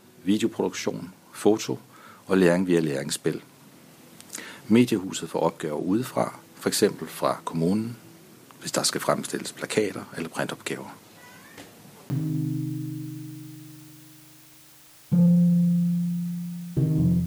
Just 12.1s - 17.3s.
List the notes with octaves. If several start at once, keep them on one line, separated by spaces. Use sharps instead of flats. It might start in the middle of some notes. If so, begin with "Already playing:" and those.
Already playing: C3 D#3
D3 F3
C3 D#3
F2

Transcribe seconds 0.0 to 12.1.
videoproduktion, foto og læring via læringsspil. Mediehuset får opgaver udefra, f.eks. fra kommunen, hvis der skal fremstilles plakater eller printopgaver.